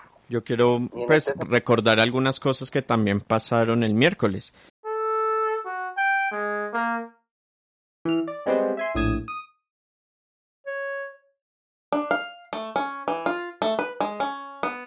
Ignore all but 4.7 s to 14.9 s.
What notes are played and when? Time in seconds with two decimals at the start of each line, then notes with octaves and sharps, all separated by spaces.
4.85 A4
5.65 F#4
5.97 G5
6.31 G#3
6.73 A#3
8.05 E3 F6
8.27 D5
8.46 G3 G#3 B3 C4 G4 C5
8.77 E5 G#5 C6
8.95 A#1 A2 D#6 G#6 E7
9.28 D#6
10.67 C#5
11.92 D4
12.11 F5
12.53 A3
12.76 C#4
13.08 E3
13.26 F4
13.62 A3
13.79 B4
14.00 G#3
14.20 C#4
14.63 B3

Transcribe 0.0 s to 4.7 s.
Yo quiero pues este recordar algunas cosas que también pasaron el miércoles.